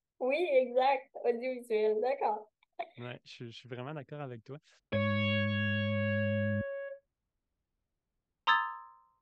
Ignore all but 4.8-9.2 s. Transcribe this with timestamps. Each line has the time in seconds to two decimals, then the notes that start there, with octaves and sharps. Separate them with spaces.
4.93 G#2 C#5
8.47 A#5 C6 D#6 E6 G#6 A6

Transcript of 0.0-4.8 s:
Oui, exact. Audiovisuel, d'accord. Oui, je, suis vraiment d'accord avec toi.